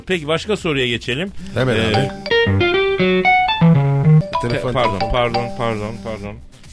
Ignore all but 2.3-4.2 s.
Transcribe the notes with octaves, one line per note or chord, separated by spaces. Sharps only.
A#4
G2
F4
G4
F#3
F#5
A5
E3
C#3
D#3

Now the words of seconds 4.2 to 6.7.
Telefon, Te- pardon, pardon, pardon, pardon.